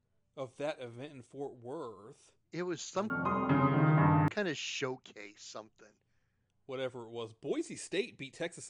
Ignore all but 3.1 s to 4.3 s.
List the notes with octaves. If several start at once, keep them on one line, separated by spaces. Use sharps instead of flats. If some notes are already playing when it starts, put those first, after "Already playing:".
Already playing: F1 F2 C#6 F6
G3 C6 D#6
C#3
D#3
G2